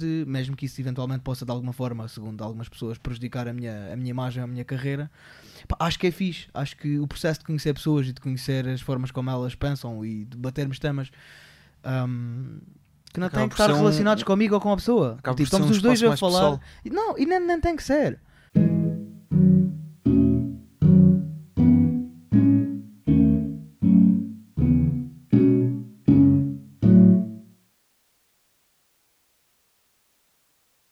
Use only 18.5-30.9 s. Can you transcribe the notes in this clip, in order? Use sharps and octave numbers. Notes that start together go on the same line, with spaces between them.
G#2 E3 G#3
F#2 D#3 F#3
E2 B2 A3 C#4
F#2 D#3 F#3
F#2 E3 B3
A2 G#3 C#4
D#2 D#3 A3 C#4
G#2 F#3 A3 C#4
D#2 C#3 E3 B3
B2 G#3 C#4
F#2 C#3 G#3 C#4
A2 F#3 A3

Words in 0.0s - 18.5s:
de, mesmo que isso eventualmente possa de alguma forma, segundo algumas pessoas, prejudicar a minha, a minha imagem, a minha carreira. Pá, acho que é fixe. Acho que o processo de conhecer pessoas e de conhecer as formas como elas pensam e de batermos temas um, que não Acaba têm que estar ser um- relacionados comigo ou com a pessoa. Acaba Tipo, estamos os dois a falar. pessoal. E Não, e nem, nem tem que ser.